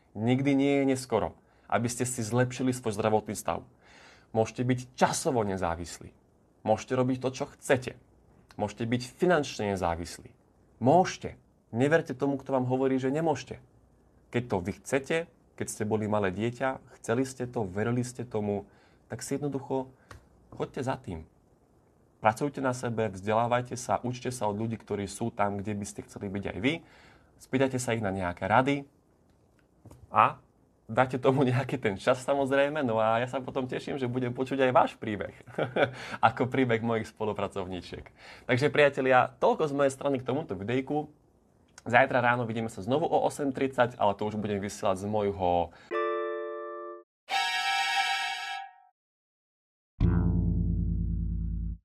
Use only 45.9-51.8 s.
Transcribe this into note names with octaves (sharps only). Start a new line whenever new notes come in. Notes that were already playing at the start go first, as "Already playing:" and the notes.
F4 A4 D5 D6
F#5 G5 A#5 E6 G#6
A1 F2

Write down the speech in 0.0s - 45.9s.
Nikdy nie je neskoro, aby ste si zlepšili svoj zdravotný stav. Môžete byť časovo nezávislí. Môžete robiť to, čo chcete. Môžete byť finančne nezávislí. Môžete. Neverte tomu, kto vám hovorí, že nemôžete. Keď to vy chcete, keď ste boli malé dieťa, chceli ste to, verili ste tomu, tak si jednoducho choďte za tým. Pracujte na sebe, vzdelávajte sa, učte sa od ľudí, ktorí sú tam, kde by ste chceli byť aj vy. Spýtajte sa ich na nejaké rady a dáte tomu nejaký ten čas samozrejme, no a ja sa potom teším, že budem počuť aj váš príbeh, ako príbeh mojich spolupracovníčiek. Takže priatelia, toľko z mojej strany k tomuto videjku. Zajtra ráno vidíme sa znovu o 8.30, ale to už budem vysielať z môjho,